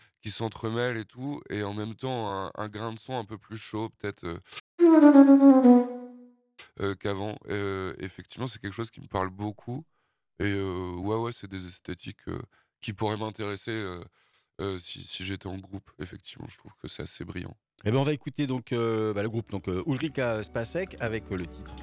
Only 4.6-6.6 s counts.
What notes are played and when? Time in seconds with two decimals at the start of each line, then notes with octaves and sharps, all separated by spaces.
4.80 F4
4.86 E4
4.94 D#4
5.01 D4
5.13 C#4
5.26 C#4
5.39 C#4
5.50 C4
5.63 B3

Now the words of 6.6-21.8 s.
euh, qu'avant. effectivement, c'est quelque chose qui me parle beaucoup. Et ouais, ouais, c'est des esthétiques qui pourraient m'intéresser si, j'étais en groupe. Effectivement, je trouve que c'est assez brillant. Eh ben on va écouter donc bah, le groupe donc Ulrika Spasek avec le titre